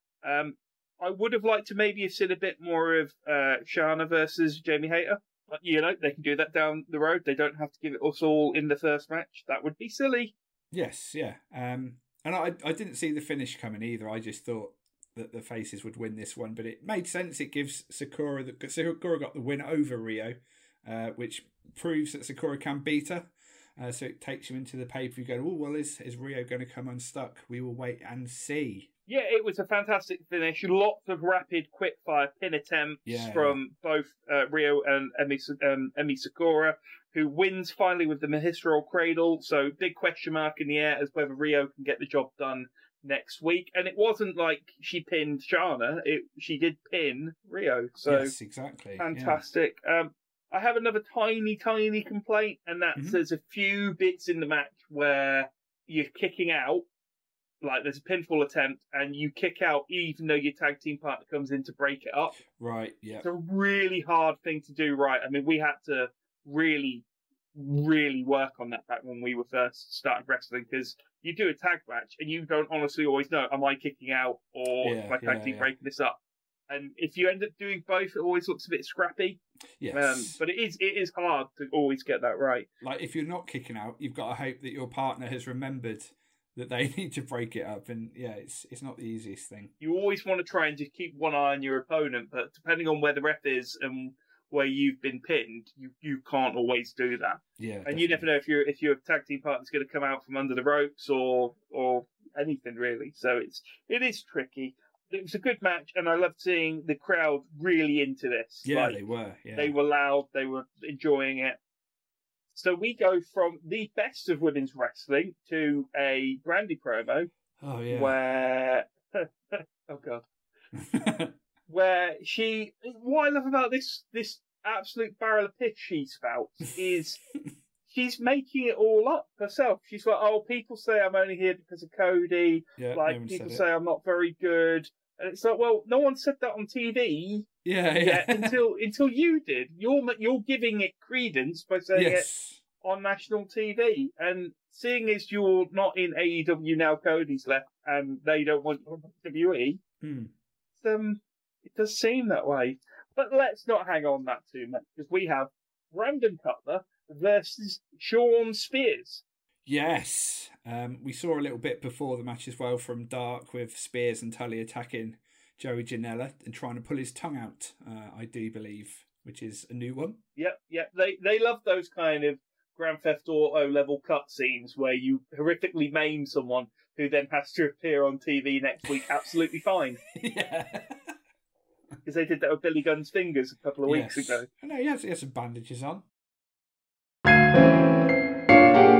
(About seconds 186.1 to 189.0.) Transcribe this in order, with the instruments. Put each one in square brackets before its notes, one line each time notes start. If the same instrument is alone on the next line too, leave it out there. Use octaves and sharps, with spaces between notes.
[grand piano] D2 F5 G#6 C7 D#7
E3 A3 C4 C#4 E4
C7
A#2 D4 C#5 F5 C7 C#7
A#3 G4 G#4 F#5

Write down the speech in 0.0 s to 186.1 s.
Um, I would have liked to maybe have seen a bit more of uh, Shanna versus Jamie Hayter. But, you know, they can do that down the road. They don't have to give it us all in the first match. That would be silly. Yes, yeah. Um, and I, I didn't see the finish coming either. I just thought that the faces would win this one, but it made sense. It gives Sakura the Sakura got the win over Riho, uh, which proves that Sakura can beat her. Uh, so it takes you into the paper. You go, oh, well, is, is Riho going to come unstuck? We will wait and see. Yeah, it was a fantastic finish. Lots of rapid, quick fire pin attempts yeah. from both uh, Riho and Emi, um, Emi Sakura, who wins finally with the Mahistral Cradle. So big question mark in the air as whether Riho can get the job done next week. And it wasn't like she pinned Shanna; it she did pin Riho. So yes, exactly, fantastic. Yeah. Um, I have another tiny, tiny complaint, and that's mm-hmm. there's a few bits in the match where you're kicking out, like there's a pinfall attempt, and you kick out even though your tag team partner comes in to break it up. Right, yeah. It's a really hard thing to do right. I mean, we had to really, really work on that back when we were first starting wrestling because you do a tag match and you don't honestly always know, am I kicking out or yeah, my tag yeah, team yeah. breaking this up? And if you end up doing both, it always looks a bit scrappy. Yes. Um, but it is it is hard to always get that right. Like if you're not kicking out, you've got to hope that your partner has remembered that they need to break it up. And yeah, it's it's not the easiest thing. You always want to try and just keep one eye on your opponent, but depending on where the ref is and where you've been pinned, you, you can't always do that. Yeah. And definitely. you never know if your if your tag team partner's going to come out from under the ropes or or anything really. So it's it is tricky it was a good match, and I loved seeing the crowd really into this. Yeah, like, they were. Yeah. They were loud. They were enjoying it. So we go from the best of women's wrestling to a Brandi promo. Oh yeah. Where oh god. where she what I love about this this absolute barrel of piss she spouts is she's making it all up herself. She's like, oh, people say I'm only here because of Cody. Yeah, like people say I'm not very good. And it's like, well, no one said that on TV. Yeah, yeah. until until you did. You're you're giving it credence by saying yes. it on national TV. And seeing as you're not in AEW now, Cody's left, and they don't want WWE. Hmm. Um, it does seem that way. But let's not hang on that too much because we have Brandon Cutler versus Shawn Spears. Yes, um, we saw a little bit before the match as well from Dark with Spears and Tully attacking Joey Janela and trying to pull his tongue out. Uh, I do believe, which is a new one. Yep, yep. They they love those kind of Grand Theft Auto level cutscenes where you horrifically maim someone who then has to appear on TV next week absolutely fine. yeah. Because they did that with Billy Gunn's fingers a couple of weeks yes. ago. I know, he has, he has some bandages on.